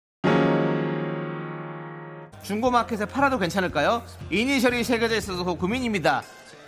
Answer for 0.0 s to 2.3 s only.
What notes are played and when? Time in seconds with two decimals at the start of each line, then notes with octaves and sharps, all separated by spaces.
0.24 D#3 F3 F#3 G#3 A#3 C#4